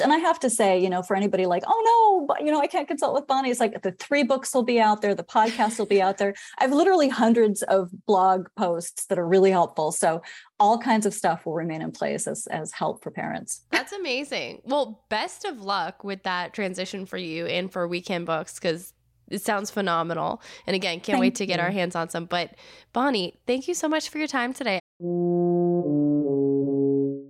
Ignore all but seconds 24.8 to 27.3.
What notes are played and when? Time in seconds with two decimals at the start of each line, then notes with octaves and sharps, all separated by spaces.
25.03 F3
25.83 D3
26.23 C#3
26.63 C#3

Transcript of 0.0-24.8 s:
And I have to say, you know, for anybody like, oh no, but you know, I can't consult with Bonnie. It's like the three books will be out there, the podcast will be out there. I've literally hundreds of blog posts that are really helpful. So all kinds of stuff will remain in place as as help for parents. That's amazing. Well, best of luck with that transition for you and for We Can Books because it sounds phenomenal. And again, can't wait to get you. our hands on some. But Bonnie, thank you so much for your time today.